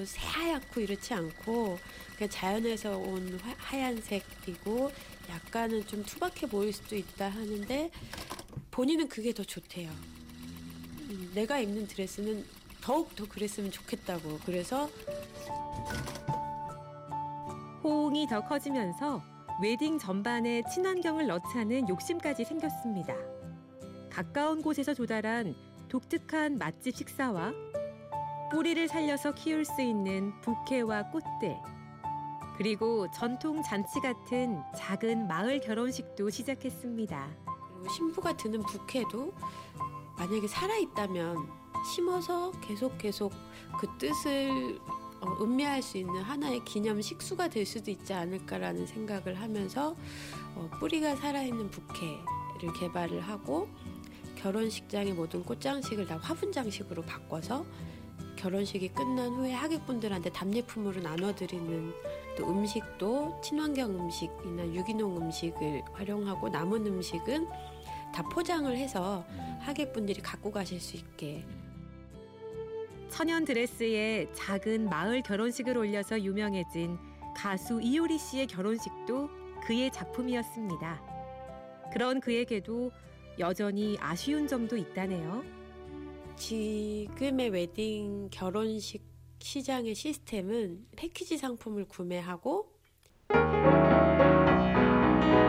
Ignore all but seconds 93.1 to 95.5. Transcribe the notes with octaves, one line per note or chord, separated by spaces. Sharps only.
G#4
D#2 A#4
G#4
D#3 F#3 C#4
E4
D#4
D#2 E4
D#3 F#3 C#4
B1
B2 G#3 B3
B1 D#4
D#4
B2 G#3 B3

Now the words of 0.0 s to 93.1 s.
새하얗고 이렇지 않고 그냥 자연에서 온 화- 하얀색이고 약간은 좀 투박해 보일 수도 있다 하는데 본인은 그게 더 좋대요. 음, 내가 입는 드레스는 더욱 더 그랬으면 좋겠다고. 그래서 호응이 더 커지면서 웨딩 전반에 친환경을 넣자는 욕심까지 생겼습니다. 가까운 곳에서 조달한 독특한 맛집 식사와 뿌리를 살려서 키울 수 있는 부케와 꽃들, 그리고 전통 잔치 같은 작은 마을 결혼식도 시작했습니다. 신부가 드는 부케도 만약에 살아있다면 심어서 계속 계속 그 뜻을 어, 음미할 수 있는 하나의 기념 식수가 될 수도 있지 않을까라는 생각을 하면서 어, 뿌리가 살아있는 부케를 개발을 하고 결혼식장의 모든 꽃장식을 다 화분장식으로 바꿔서 결혼식이 끝난 후에 하객분들한테 답례품으로 나눠드리는 또 음식도 친환경 음식이나 유기농 음식을 활용하고 남은 음식은 다 포장을 해서 하객분들이 갖고 가실 수 있게 천연 드레스에 작은 마을 결혼식을 올려서 유명해진 가수 이효리 씨의 결혼식도 그의 작품이었습니다. 그런 그에게도 여전히 아쉬운 점도 있다네요. 지금의 웨딩 결혼식 시장의 시스템은 패키지 상품을 구매하고